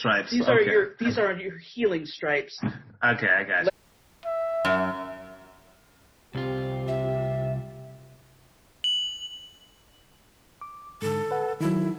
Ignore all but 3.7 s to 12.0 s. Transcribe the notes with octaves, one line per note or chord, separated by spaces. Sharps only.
E5
F#2
C2 C4 F4 G4
E5
F#7
D6
G#2 D3 A4
B4 F#5
D#3 F#3 E4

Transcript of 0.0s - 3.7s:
stripes. These okay. are your these are on your healing stripes. okay, I got Let you.